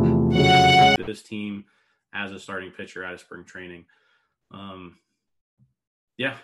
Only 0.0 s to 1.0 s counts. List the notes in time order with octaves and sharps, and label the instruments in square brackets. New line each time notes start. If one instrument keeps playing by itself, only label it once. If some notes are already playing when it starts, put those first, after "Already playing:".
Already playing: [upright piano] E2 C3 F3 A3
[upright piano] F2 C#3 F#3 [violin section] F#5
[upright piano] G#3 C#4